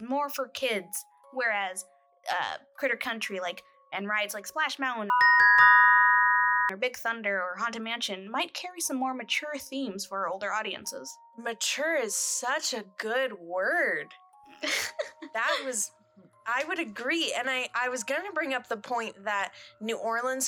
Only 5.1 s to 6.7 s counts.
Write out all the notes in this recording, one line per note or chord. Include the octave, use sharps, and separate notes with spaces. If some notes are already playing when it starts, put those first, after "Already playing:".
Already playing: B5 D#6 F#6
A#6
G#6
B5 D#6 F#6 A#6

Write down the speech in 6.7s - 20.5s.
or Big Thunder or Haunted Mansion might carry some more mature themes for older audiences. Mature is such a good word. that was I would agree, and I, I was going to bring up the point that New Orleans